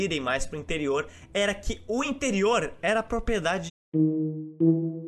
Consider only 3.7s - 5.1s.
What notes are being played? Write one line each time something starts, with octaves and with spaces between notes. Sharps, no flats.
D#3
E3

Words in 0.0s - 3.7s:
irem mais para o interior era que o interior era propriedade